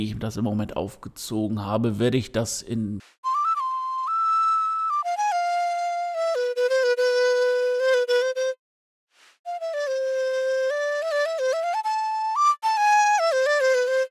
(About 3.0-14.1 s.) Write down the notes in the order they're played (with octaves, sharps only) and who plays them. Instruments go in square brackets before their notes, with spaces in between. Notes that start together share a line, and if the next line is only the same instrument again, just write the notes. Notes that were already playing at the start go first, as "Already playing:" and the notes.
[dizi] C6
D6
E6
D6
C6
E6
D6
F5
G#5
F5
E5
B4
B4
C5
B4
B4
C5
B4
B4
C5
C5
F5
E5
D5
C5
D5
E5
D5
E5
C5
E5
F5
A5
A5
D6
A5
G#5
E5
C5
D5
C5
B4
C5